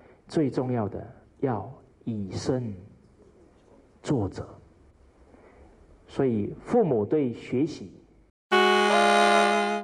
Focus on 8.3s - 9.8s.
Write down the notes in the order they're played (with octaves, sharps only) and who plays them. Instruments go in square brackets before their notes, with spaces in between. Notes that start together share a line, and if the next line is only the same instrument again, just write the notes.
[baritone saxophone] G#3 [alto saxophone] F#4
[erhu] F4 [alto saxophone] D5